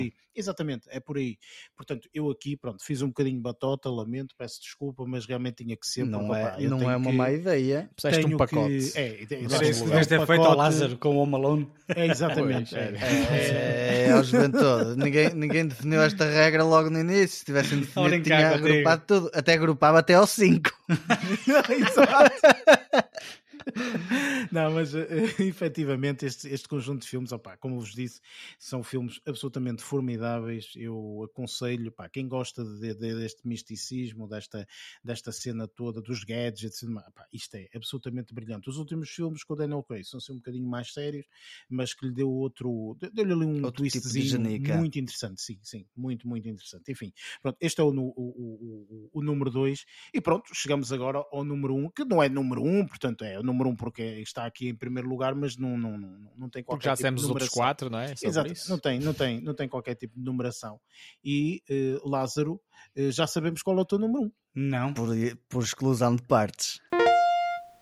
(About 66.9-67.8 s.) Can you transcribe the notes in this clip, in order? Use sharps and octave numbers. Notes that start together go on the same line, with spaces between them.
F4
A#4
F5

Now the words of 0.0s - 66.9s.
e- exatamente, é por aí. Portanto, eu aqui, pronto, fiz um bocadinho de batota, lamento, peço desculpa, mas realmente tinha que ser. Não porque, é, pá, não é uma que- má ideia. Tenho um pacote. Que, é, é, é, ter feito ao pacote- Lázaro com o Home Alone. É, exatamente. Pois, é. É, é ao juventude. Ninguém, ninguém definiu esta regra logo no início. Se tivessem definido, tinha agrupado tudo. Até agrupava até ao 5. Exato. Não, mas eh, efetivamente este, este conjunto de filmes, opá, como vos disse, são filmes absolutamente formidáveis. Eu aconselho, pá, quem gosta de- de- deste misticismo, desta, desta cena toda, dos gadgets, opá, isto é absolutamente brilhante. Os últimos filmes com o Daniel Craig são assim um bocadinho mais sérios, mas que lhe deu outro, deu-lhe ali um Outro tipo twistzinho janica. muito interessante, sim, sim, muito, muito interessante. Enfim, pronto, este é o, o, o, o número 2 e pronto, chegamos agora ao número 1, um, que não é número 1, um, portanto é o número 1 um porque está aqui em primeiro lugar, mas não, não, não, não tem qualquer Porque já tipo de temos os outros quatro, não é? Sobre Exato, isso. não tem, não, tem, não tem qualquer tipo de numeração. E eh, Lázaro, eh, já sabemos qual é o teu número 1. Um. Não. Por, por exclusão de partes.